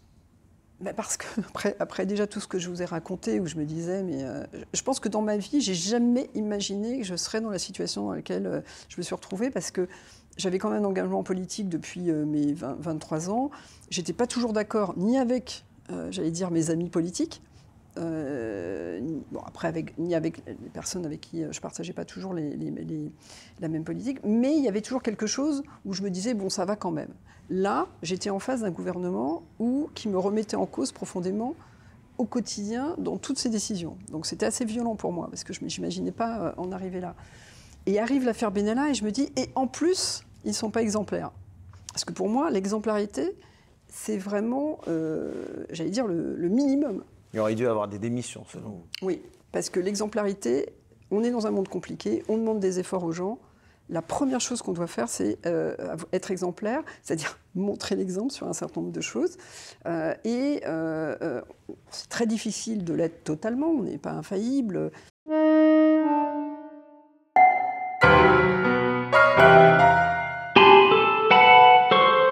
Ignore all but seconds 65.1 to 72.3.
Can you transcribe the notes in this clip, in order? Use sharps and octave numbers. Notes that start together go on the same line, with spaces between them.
D#4
D4
F#5
D#2 C3 B4 C6 F6 B6
F#3
B2 B3
C#5 D#5 B5 F6 C7
E2 C3 D#4 G4 E5 F#6
F5 A#5
G4 G#5 A5 B5 C6
A4
B4 F#5 A5 B5
A4 C5 C#6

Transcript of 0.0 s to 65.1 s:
ben parce que après, déjà tout ce que je vous ai raconté, où je me disais, mais euh, je pense que dans ma vie, j'ai jamais imaginé que je serais dans la situation dans laquelle euh, je me suis retrouvée, parce que j'avais quand même un engagement politique depuis euh, mes 23 ans. J'étais pas toujours d'accord ni avec, j'allais dire, mes amis politiques, euh, bon, après, avec, ni avec les personnes avec qui euh, je partageais pas toujours la même politique, mais il y avait toujours quelque chose où je me disais, bon, ça va quand même. Là, j'étais en face d'un gouvernement qui me remettait en cause profondément au quotidien dans toutes ses décisions. Donc c'était assez violent pour moi, parce que je n'imaginais pas euh, en arriver là. Et arrive l'affaire Benalla, et je me dis, et en plus, ils ne sont pas exemplaires. Parce que pour moi, l'exemplarité, c'est vraiment, j'allais dire, le minimum. Il aurait dû avoir des démissions, selon vous. Oui, parce que l'exemplarité, on est dans un monde compliqué, on demande des efforts aux gens. La première chose qu'on doit faire, c'est euh, être exemplaire, c'est-à-dire montrer l'exemple sur un certain nombre de choses. Euh, et euh, c'est très difficile de l'être totalement, on n'est pas infaillible.